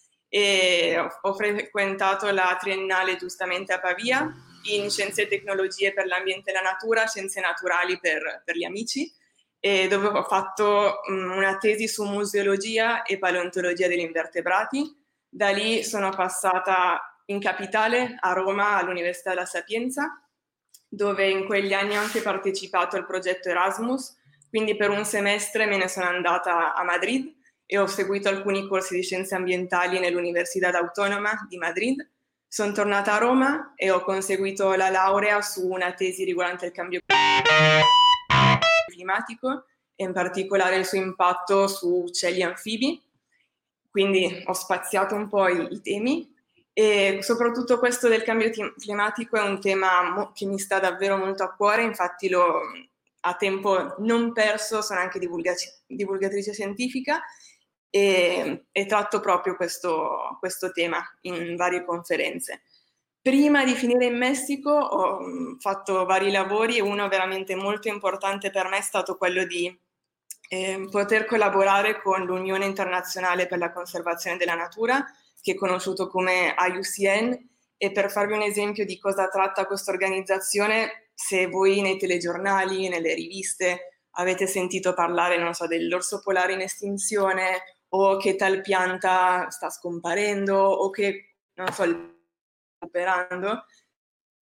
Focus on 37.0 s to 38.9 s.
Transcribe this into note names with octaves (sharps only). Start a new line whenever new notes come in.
G4 A#5
A#4 D#5
B5
C2
E5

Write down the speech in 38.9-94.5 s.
climatico e in particolare il suo impatto su uccelli anfibi. Quindi ho spaziato un po' i, i temi e soprattutto questo del cambio climatico è un tema mo- che mi sta davvero molto a cuore, infatti lo, a tempo non perso sono anche divulgaci- divulgatrice scientifica e, e tratto proprio questo, questo, tema in varie conferenze. Prima di finire in Messico ho mm, fatto vari lavori e uno veramente molto importante per me è stato quello di eh, poter collaborare con l'Unione Internazionale per la Conservazione della Natura, che è conosciuto come IUCN, e per farvi un esempio di cosa tratta questa organizzazione, se voi nei telegiornali, nelle riviste avete sentito parlare, non so, dell'orso polare in estinzione o che tal pianta sta scomparendo o che, non so, recuperando,